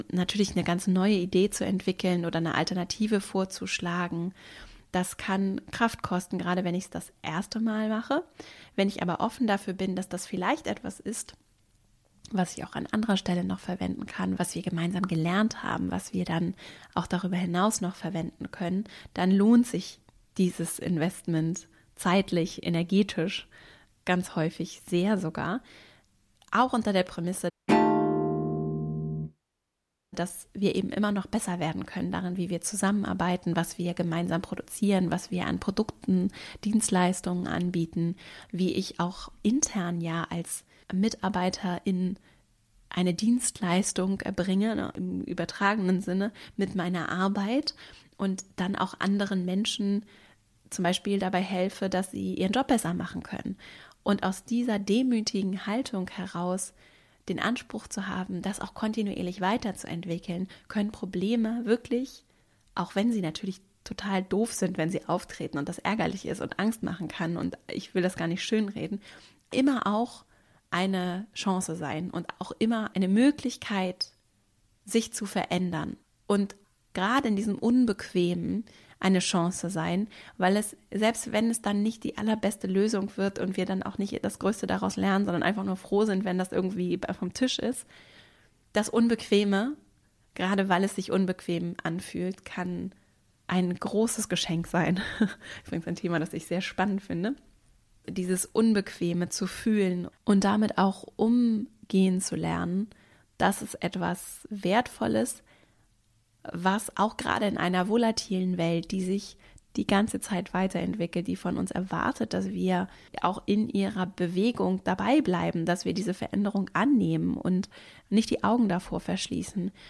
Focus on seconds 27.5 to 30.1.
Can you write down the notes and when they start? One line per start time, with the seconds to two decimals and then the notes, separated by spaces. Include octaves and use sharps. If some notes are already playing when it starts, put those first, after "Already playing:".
27.69 D#2 A3 D#4 F4 G4 A5